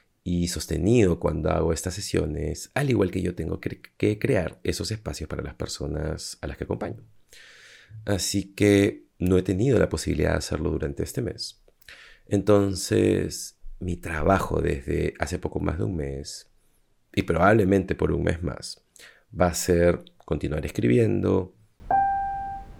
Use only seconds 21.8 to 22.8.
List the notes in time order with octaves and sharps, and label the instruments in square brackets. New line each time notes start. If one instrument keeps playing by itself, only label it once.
[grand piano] G5